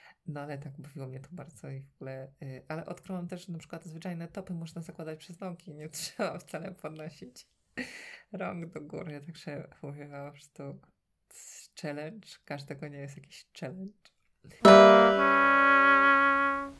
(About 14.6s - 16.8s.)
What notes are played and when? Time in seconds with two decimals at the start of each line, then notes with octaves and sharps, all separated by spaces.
14.65 G3 A#3 B4 E5
15.18 C#4